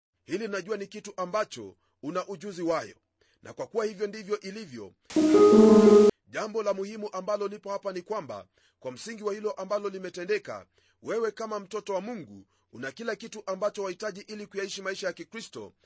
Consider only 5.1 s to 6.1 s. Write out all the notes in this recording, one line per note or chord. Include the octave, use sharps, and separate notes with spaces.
D#4
G#4
A3
G#3
G#4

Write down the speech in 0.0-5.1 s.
Hili najua ni kitu ambacho una ujuzi wayo na kwa kuwa hivyo ndivyo ilivyo